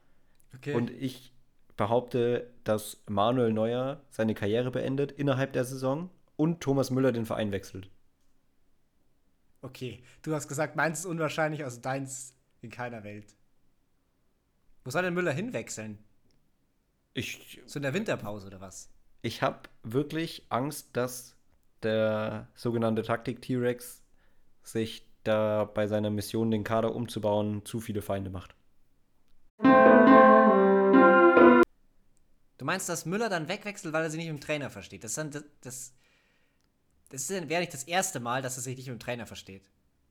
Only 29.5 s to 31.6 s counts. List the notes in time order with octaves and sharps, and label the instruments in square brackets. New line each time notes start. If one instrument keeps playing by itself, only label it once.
[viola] A3 [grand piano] C4
[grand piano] B3
C4
[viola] G3
[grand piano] C4 [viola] F4
[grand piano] B3